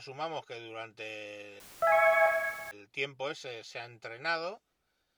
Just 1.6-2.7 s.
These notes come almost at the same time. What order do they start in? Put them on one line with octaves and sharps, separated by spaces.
E5 G#5 C#6